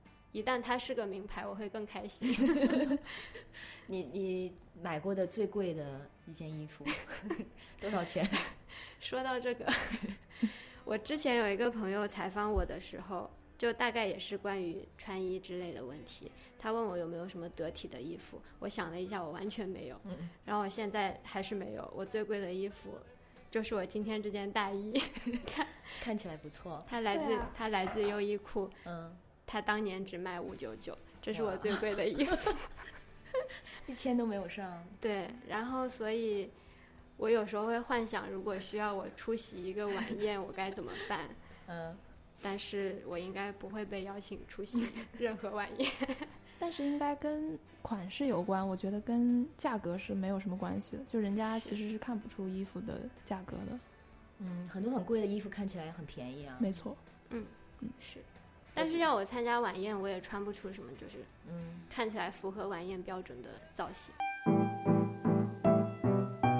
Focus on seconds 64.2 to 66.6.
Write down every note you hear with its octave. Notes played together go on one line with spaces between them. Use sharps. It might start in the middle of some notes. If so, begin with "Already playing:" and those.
Already playing: G5
A2 E3 G3
A2 E3 G3
A2 E3 G3
A2 E3 G3 E5
B2 G3
B2 G5